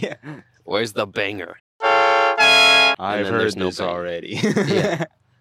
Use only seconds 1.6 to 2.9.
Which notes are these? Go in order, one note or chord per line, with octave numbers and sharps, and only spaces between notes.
F4 G#4 A4 C#5 F5 G5
G#3 C#4 A4 E5 F5 G#5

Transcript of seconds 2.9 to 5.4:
I've heard there's no this banger. already. Yeah.